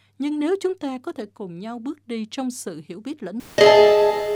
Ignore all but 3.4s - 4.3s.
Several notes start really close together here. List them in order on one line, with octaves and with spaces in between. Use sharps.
D#5 G#4 E5 A5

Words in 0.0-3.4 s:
nhưng nếu chúng ta có thể cùng nhau bước đi trong sự hiểu biết lẫn